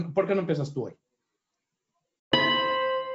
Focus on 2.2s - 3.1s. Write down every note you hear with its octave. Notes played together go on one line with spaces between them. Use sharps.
C5 B5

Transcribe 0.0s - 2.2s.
por qué no empiezas tú hoy?